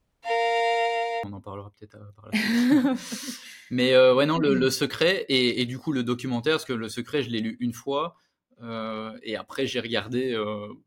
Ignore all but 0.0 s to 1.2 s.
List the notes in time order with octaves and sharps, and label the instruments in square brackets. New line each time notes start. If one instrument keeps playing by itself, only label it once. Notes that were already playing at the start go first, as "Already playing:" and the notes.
[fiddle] A#4 F5